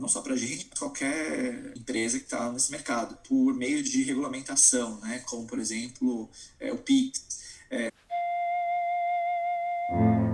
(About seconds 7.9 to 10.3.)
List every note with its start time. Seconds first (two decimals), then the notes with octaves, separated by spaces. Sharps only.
8.10 F5
9.90 F2 A2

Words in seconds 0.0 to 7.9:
não só para a gente, mas qualquer empresa que está nesse mercado, por meio de regulamentação, né? Como por exemplo é, o Pix, é,